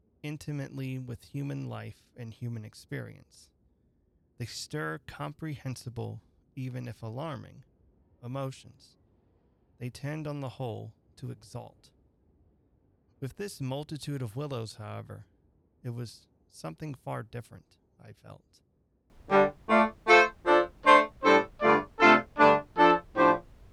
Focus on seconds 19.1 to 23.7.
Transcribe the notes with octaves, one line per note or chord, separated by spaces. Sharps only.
D3 G3 D4
A3 F4 D5
A3 F4 A4 C5
F3 D4 A4
A3 D4 A4 C5
A2 G3 D4 A4 C5
G2 D3 A3 F4 D5
C3 A3 D4 F4 A4
G2 D3 A3 D4
F3 D4 A4
A2 F3 D4 G4 C5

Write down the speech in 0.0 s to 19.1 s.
intimately with human life and human experience. They stir comprehensible, even if alarming, emotions. They tend, on the whole, to exalt. With this multitude of willows, however, it was something far different, I felt.